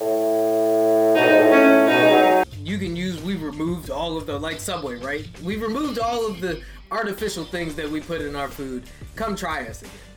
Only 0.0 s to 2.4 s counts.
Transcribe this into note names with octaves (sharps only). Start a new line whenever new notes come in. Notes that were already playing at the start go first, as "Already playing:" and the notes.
Already playing: A2
B2 D#4
A2
G#2
A2
C#4
B2 D#4
G#3
F#3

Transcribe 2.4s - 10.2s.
you can use we removed all of the like Subway, right? We removed all of the artificial things that we put in our food. Come try us again,